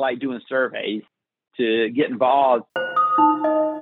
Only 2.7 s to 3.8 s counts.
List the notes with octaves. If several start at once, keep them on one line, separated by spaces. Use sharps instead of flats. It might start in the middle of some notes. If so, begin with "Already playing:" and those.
C5
D#6
D#4
D#5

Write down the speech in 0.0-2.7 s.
like doing surveys. To get involved,